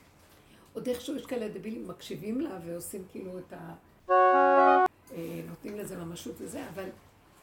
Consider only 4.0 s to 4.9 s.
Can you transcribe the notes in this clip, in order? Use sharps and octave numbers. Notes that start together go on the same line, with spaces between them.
F#4 C#5
C#4
F#4 E5
D#5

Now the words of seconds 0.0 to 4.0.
עוד איכשהו יש כאלה דבילים מקשיבים לה ועושים כאילו את ה...